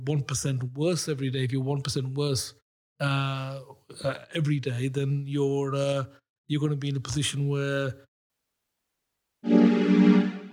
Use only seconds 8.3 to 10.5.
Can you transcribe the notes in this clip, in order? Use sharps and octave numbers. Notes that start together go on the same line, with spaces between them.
F#3 G3 A#3 D4 G#4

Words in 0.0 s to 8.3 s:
1% worse every day. If you're 1% worse uh, uh, every day, then you're, uh, you're going to be in a position where